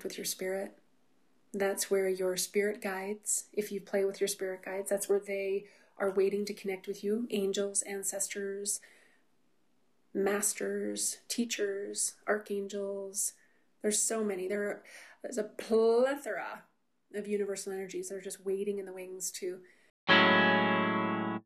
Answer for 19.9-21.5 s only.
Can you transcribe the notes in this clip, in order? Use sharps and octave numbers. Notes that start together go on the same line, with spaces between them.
A2 F#3 G#3 C#4 E4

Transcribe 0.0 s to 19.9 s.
with your spirit. That's where your spirit guides, if you play with your spirit guides, that's where they are waiting to connect with you angels, ancestors, masters, teachers, archangels. There's so many. There, there's a plethora of universal energies that are just waiting in the wings to